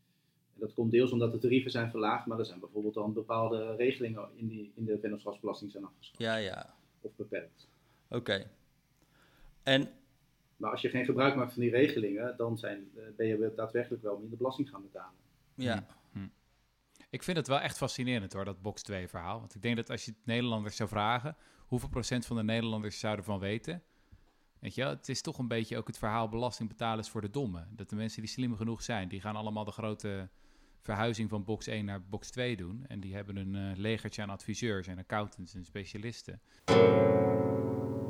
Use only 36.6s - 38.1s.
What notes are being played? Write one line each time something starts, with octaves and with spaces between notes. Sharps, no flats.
F#2 A2 C3 F#3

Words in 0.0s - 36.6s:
En dat komt deels omdat de tarieven zijn verlaagd, maar er zijn bijvoorbeeld dan bepaalde regelingen in, die, in de vennootschapsbelasting zijn afgeschaft. Ja, ja. Of beperkt. Oké. En... Maar als je geen gebruik maakt van die regelingen, dan zijn, eh, ben je daadwerkelijk wel minder belasting gaan betalen. Ja. Hm. hm. Ik vind het wel echt fascinerend hoor, dat box 2 verhaal. Want ik denk dat als je Nederlanders zou vragen, hoeveel procent van de Nederlanders zouden van weten Weet het is toch een beetje ook het verhaal belasting betalen is voor de dommen. Dat de mensen die slim genoeg zijn, die gaan allemaal de grote verhuizing van box 1 naar box 2 doen. En die hebben een uh, legertje aan adviseurs en accountants en specialisten.